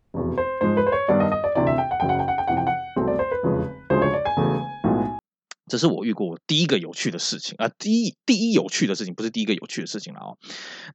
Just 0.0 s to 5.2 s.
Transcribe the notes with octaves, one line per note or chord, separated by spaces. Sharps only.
F1 E2 B2
C5
G#2 F3 G#3 C5
B4
C5
C#5
G2 D#3 G3 B3 D4 D5
D#5
D#5
D5
D2 C3 E3 D5
E5
G5
F#5
F#1 F#2 C#3 G5
F#5
G5
F#5
G5
F2 C3 E3 F#5
G5
F#5
C2 B2 F#3 A3 C4
D5
C5
B4
F1 E2 C#3 F3 G#3
D2 C#3 F3 G#3 C5
C#5
D5
G#5
E1 E2 C#3 F#3 A3
B1 A2 F3 G#3 B3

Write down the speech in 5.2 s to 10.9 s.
这是我遇过第一个有趣的事情啊，第一第一有趣的事情，不是第一个有趣的事情了啊。